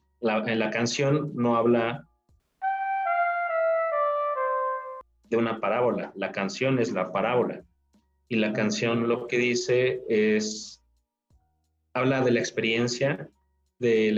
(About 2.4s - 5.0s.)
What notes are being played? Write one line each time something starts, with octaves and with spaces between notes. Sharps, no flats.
G5
F5
E5
D5
C5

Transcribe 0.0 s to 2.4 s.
la, en la canción no habla